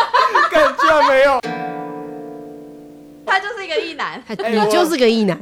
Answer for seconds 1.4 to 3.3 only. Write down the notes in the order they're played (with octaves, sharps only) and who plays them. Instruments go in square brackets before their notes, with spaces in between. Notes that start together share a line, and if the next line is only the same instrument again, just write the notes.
[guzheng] D3 E3 F3 A#3 B3 E4